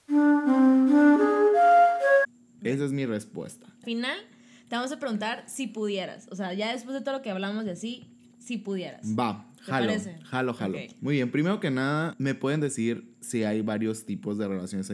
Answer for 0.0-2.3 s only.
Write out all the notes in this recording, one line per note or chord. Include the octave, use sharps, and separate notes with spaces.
D4
C4
D4
G#4
F5
C#5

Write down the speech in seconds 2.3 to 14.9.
Esa es mi respuesta. Final, te vamos a preguntar si pudieras. O sea, ya después de todo lo que hablamos de así, si pudieras. Va, ¿Te jalo, parece? jalo, jalo. Ok. Muy bien, primero que nada, ¿me pueden decir si hay varios tipos de relaciones a